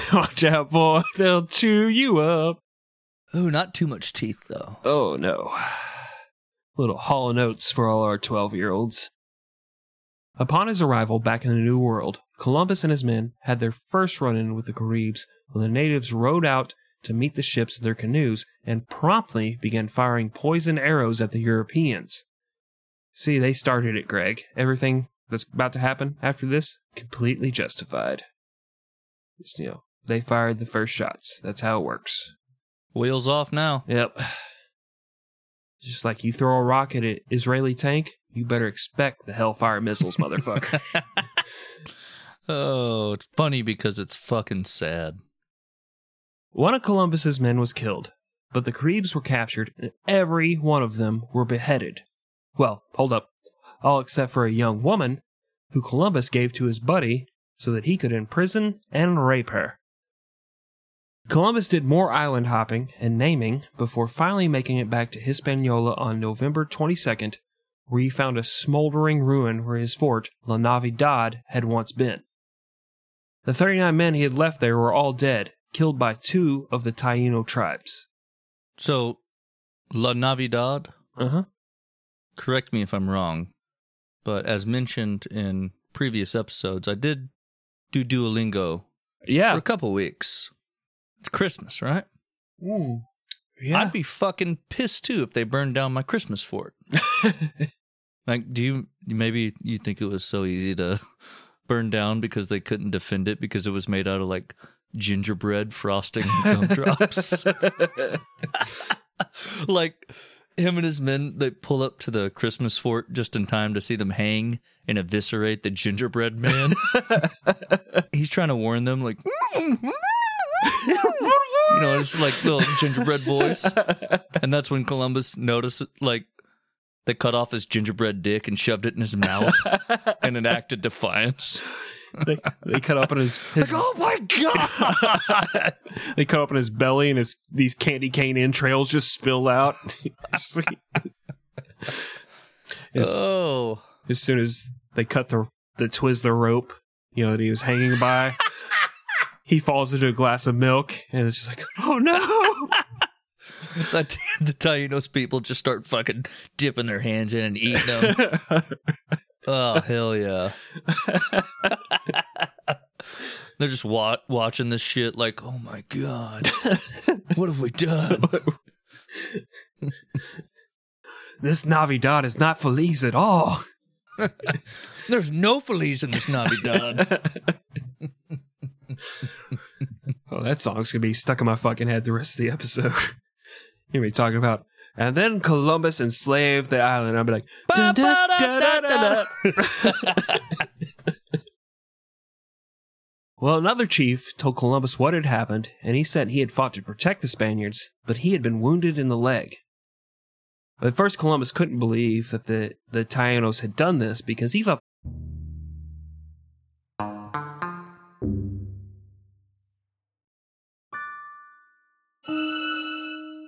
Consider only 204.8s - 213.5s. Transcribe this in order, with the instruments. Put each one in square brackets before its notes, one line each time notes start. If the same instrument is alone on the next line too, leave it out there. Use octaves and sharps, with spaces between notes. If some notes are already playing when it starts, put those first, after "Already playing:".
[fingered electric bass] D#2 B2 D#3 A#3
[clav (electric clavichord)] G#2
D3
F3
[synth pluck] C#2 G2 B2
[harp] D6 F#6 A6
[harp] D#4 [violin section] E6 F#6